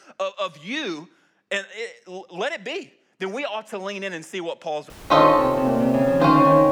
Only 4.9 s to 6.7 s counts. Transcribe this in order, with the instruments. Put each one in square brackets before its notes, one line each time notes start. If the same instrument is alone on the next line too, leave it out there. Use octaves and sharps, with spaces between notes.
[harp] D#3 [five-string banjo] C#4 F4 A4 C5 D#5
[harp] C3
C3
A#2
C3
C#3
F3
[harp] D#3 [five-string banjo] C#4 F4 C5
[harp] C#3
D#3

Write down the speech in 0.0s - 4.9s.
of, of you, and it, let it be, then we ought to lean in and see what Paul's